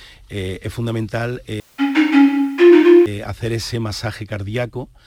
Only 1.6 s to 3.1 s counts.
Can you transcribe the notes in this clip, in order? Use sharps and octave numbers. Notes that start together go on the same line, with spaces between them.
C#4
D#4
C#4
F4
D#4
F4